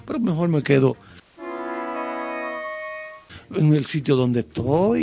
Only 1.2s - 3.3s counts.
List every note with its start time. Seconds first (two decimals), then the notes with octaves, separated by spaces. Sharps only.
1.39 B3 C#4 E4 F4
1.94 D#5 C#6